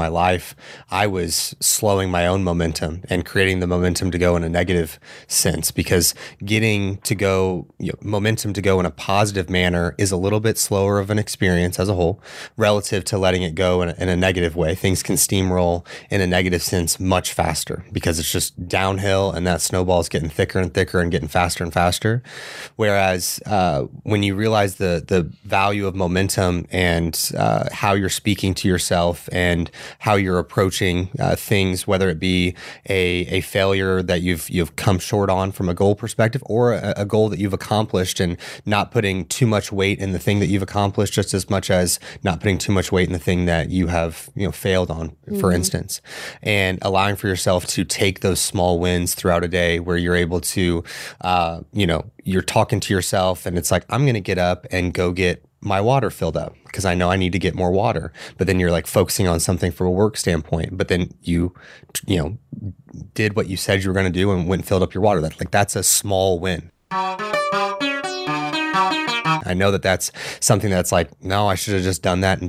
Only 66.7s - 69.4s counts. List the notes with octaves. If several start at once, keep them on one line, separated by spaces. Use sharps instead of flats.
F#3
G#3
D5
G3
C#4
F#4
D3
D#4
F#3
D#4
A#3
D#3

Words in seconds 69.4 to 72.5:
I know that that's something that's like no, I should have just done that in